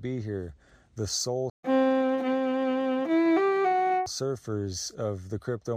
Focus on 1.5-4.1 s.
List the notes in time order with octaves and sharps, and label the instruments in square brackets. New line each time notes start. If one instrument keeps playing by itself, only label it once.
[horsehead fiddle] C4
C4
E4
G4
F#4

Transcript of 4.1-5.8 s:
surfers of the crypto